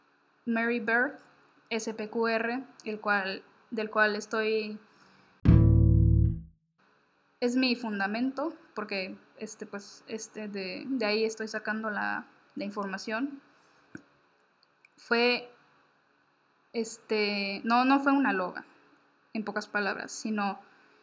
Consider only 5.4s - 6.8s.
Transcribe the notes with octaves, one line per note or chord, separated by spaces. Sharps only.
D1 E3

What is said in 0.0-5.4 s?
Mary Bird, SPQR, el cual, del cual estoy,